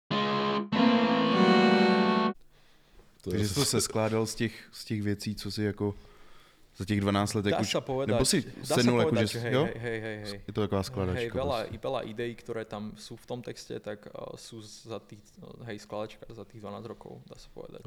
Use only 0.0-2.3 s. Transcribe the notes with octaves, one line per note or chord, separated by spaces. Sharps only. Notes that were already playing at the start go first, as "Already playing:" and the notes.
G#3 F4
A3 A#3 C4 B4
F#3 G3 A#3 F#4